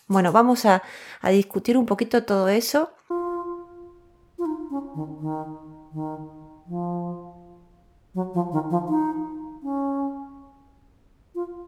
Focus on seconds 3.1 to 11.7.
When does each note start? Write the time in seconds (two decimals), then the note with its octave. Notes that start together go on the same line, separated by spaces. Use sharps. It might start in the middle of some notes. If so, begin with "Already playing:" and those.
Already playing: F4
4.38 F4
4.45 D#4
4.70 C#4
4.94 D#3
5.19 D#3
5.92 D#3
6.67 F3
8.14 F#3
8.34 F3
8.52 D#3
8.70 F3
8.89 D#4
9.63 C#4
11.35 F4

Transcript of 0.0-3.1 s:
Bueno, vamos a, a discutir un poquito todo eso